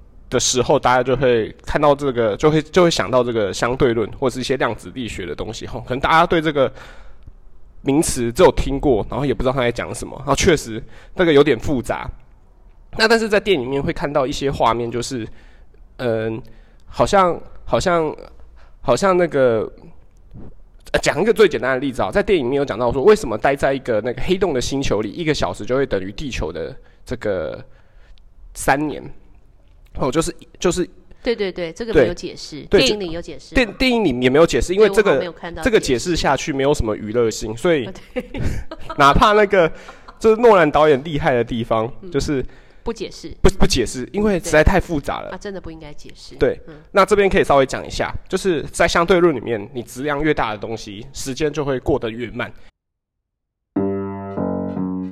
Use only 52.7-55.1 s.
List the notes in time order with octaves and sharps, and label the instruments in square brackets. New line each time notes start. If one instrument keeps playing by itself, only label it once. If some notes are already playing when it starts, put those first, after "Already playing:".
[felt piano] G2
F#1
F#2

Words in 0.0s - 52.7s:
的时候，大家就会看到这个，就会就会想到这个相对论或是一些量子力学的东西。吼，可能大家对这个。名词只有听过，然后也不知道他在讲什么。然后确实那个有点复杂。那但是在电影里面会看到一些画面，就是嗯，好像好像好像那个讲一个最简单的例子啊，在电影里面有讲到说，为什么待在一个那个黑洞的星球里，一个小时就会等于地球的这个三年？哦，就是就是。对对对，这个没有解释，电影里有解释。电电影里也没有解释，因为这个这个解释下去没有什么娱乐性，所以哪怕那个就是诺兰导演厉害的地方，就是不解释，不不解释，因为实在太复杂了。啊，真的不应该解释。对，那这边可以稍微讲一下，就是在相对论里面，你质量越大的东西，时间就会过得越慢。